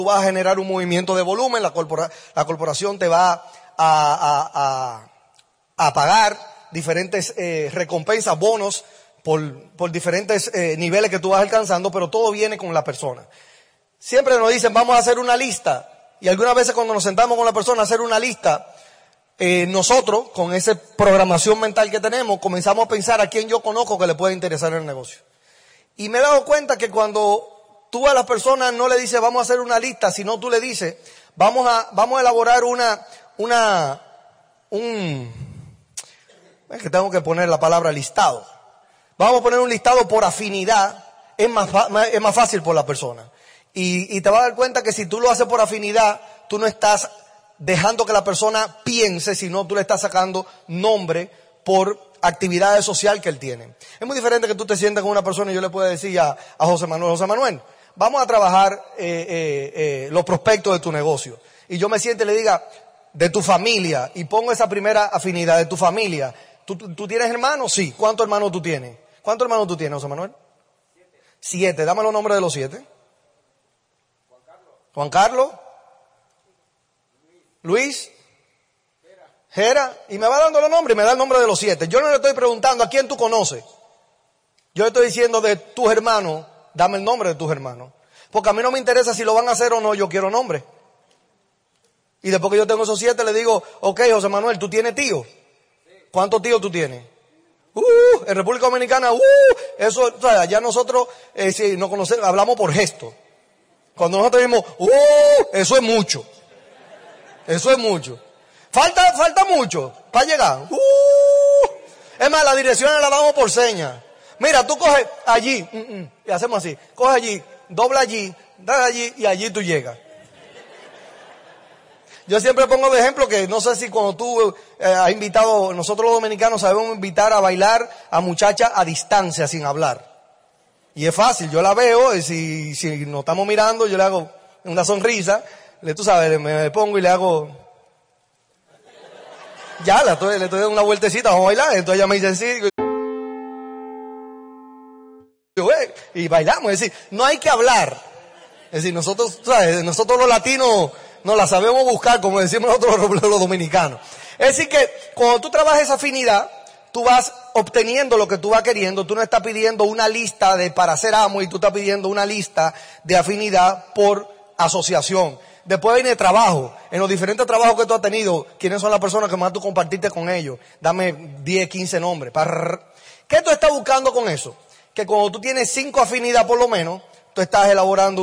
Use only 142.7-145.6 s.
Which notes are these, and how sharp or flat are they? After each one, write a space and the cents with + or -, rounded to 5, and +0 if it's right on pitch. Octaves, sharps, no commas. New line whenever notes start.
C4 +0 A4 -35